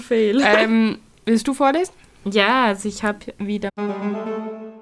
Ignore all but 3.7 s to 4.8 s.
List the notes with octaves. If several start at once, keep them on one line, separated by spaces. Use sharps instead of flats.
G#3
G3
G#3
A3
A3